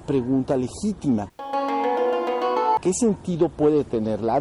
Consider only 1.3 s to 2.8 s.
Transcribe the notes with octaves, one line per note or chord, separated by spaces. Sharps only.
C#4
C#4
A#3
B3
F4
F4
B3
F#4
A4